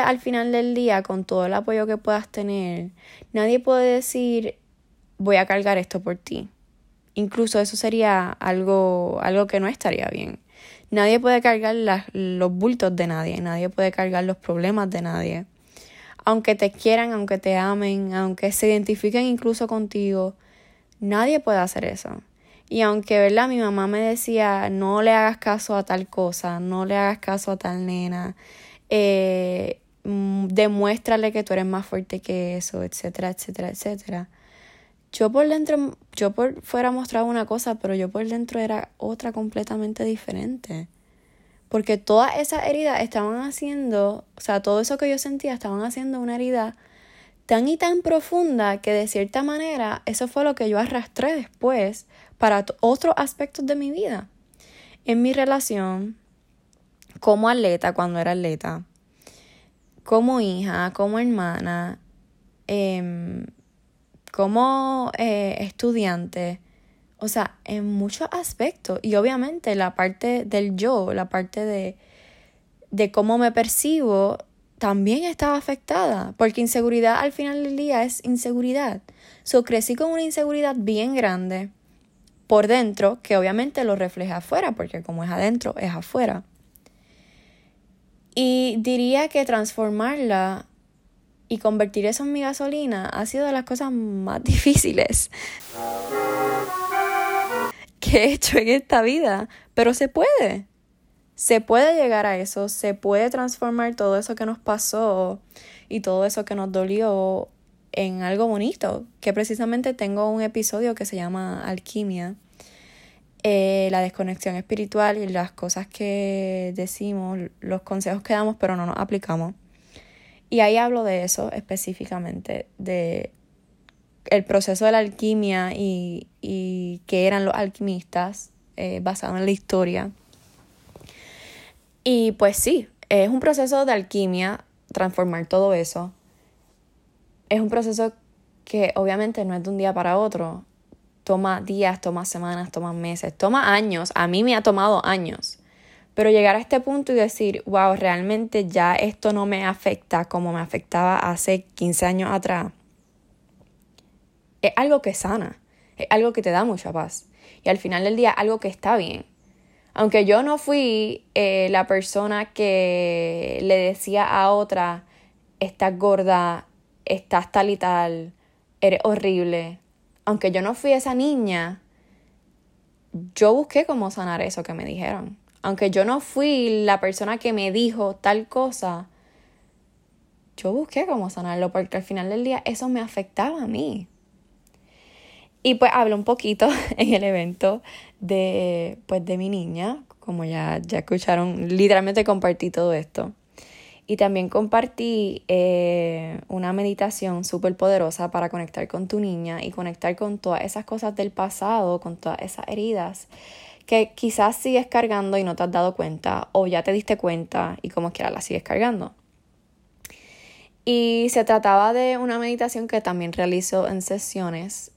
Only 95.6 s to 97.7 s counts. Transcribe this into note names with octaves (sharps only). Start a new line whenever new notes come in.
G2 A#2
C3 D#3 C4 C#4 G#4
F#4
F4 G4 F#5 G5
G#2 B2 A#3 A#4 B4 A#5